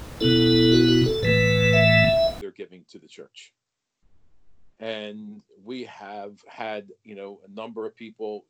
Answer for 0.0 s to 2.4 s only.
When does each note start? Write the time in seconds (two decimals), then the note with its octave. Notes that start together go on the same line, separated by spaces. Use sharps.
0.21 B2 B3 E4 A4
0.72 F#4
0.88 F#4
1.06 A4
1.23 A2 E3 A3 B4
1.73 E5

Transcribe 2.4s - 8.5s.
their giving to the church. And we have had, you know, a number of people,